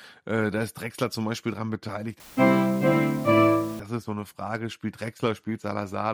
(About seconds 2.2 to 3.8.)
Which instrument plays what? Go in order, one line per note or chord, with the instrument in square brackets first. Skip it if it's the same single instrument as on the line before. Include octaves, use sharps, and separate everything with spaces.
[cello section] C3 G3 C4 E4 C5
D3 A3 C4 E4 C5
A2 E3 A3 E4 D5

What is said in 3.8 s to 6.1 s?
Das ist so eine Frage. Spielt Drexler, spielt Salazar?